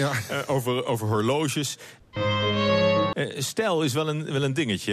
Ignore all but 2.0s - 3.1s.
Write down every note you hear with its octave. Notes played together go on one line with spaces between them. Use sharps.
G#2 C5
G#3
C#5
F3
D#3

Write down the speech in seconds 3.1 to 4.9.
Stijl is wel een, wel een dingetje.